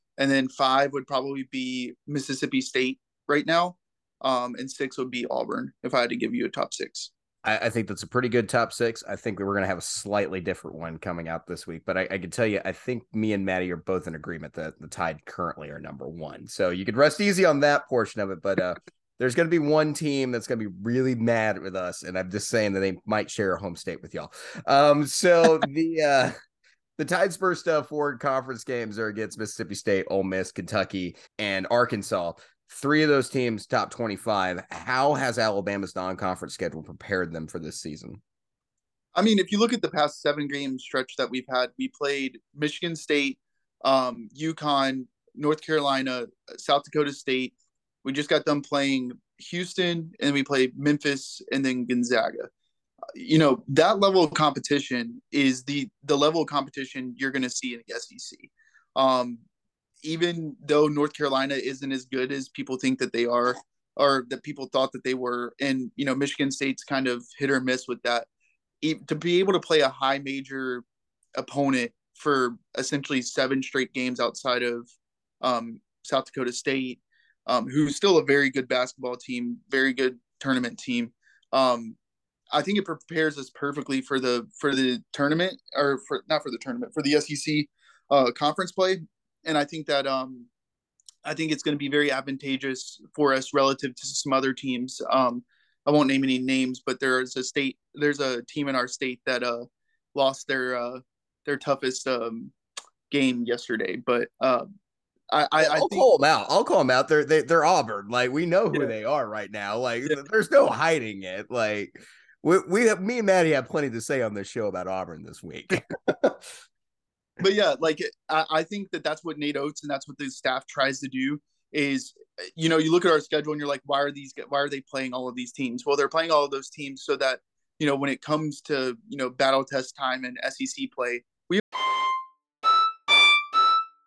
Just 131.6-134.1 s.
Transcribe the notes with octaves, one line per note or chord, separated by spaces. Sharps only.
C6
E6
D6
E6